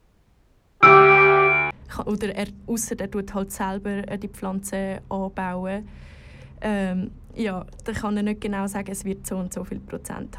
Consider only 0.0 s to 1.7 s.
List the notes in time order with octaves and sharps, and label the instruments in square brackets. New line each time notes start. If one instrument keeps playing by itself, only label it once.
[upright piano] D2 [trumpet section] G4 [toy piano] E6 [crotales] D7